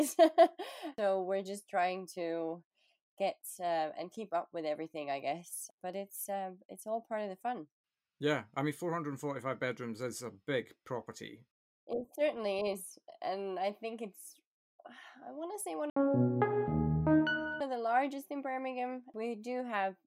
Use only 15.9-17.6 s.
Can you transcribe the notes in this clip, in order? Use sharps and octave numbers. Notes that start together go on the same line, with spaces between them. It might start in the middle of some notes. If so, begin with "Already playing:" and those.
C#4
B2
G#4
D#2
D#4
F#6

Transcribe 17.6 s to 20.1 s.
of the largest in birmingham. We do have